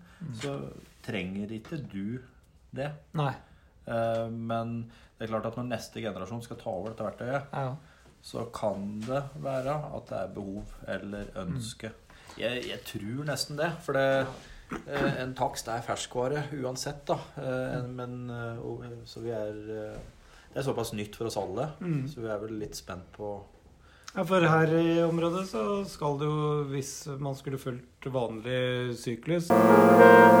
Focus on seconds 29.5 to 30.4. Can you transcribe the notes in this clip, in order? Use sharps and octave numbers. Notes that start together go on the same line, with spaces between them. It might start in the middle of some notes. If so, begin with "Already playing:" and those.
Already playing: A2 F3 A#3
G#4 A#4
A#4 C5